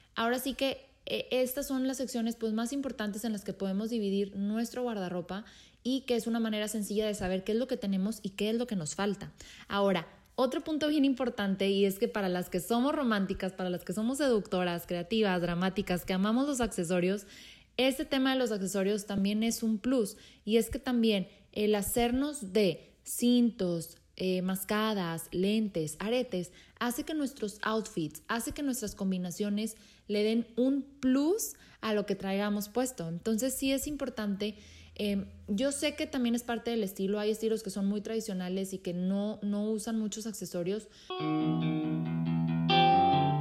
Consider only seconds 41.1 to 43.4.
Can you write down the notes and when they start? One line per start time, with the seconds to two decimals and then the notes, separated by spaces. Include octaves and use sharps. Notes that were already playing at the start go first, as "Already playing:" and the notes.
Already playing: F#4
41.20 D#3
41.41 E2
41.62 D#3
41.84 E2
42.06 E2
42.27 E2
42.48 E2
42.70 F3 G4
42.92 F#2
43.13 D3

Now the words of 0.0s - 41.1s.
ahora sí que e, estas son las secciones pues más importantes en las que podemos dividir nuestro guardarropa y que es una manera sencilla de saber qué es lo que tenemos y qué es lo que nos falta. Ahora, otro punto bien importante y es que para las que somos románticas, para las que somos seductoras, creativas, dramáticas, que amamos los accesorios, este tema de los accesorios también es un plus y es que también el hacernos de cintos, eh, mascadas, lentes, aretes, hace que nuestros outfits, hace que nuestras combinaciones le den un plus a lo que traigamos puesto. Entonces sí es importante Em, yo sé que también es parte del estilo, hay estilos que son muy tradicionales y que no, no usan muchos accesorios,